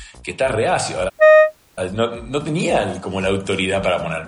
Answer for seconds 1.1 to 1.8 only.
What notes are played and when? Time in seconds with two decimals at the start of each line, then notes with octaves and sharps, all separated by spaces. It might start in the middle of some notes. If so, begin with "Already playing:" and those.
1.21 D#5